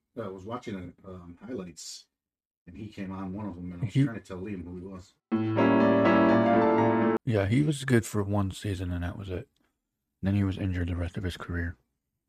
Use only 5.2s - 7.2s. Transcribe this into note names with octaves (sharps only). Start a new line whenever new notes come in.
A2
G3 A#3 C#4 E4
A2 D5
G3 A#3 C#4 E4 E5
A#2 D5
F5
A3 E4
A5
A#2 A#5
A3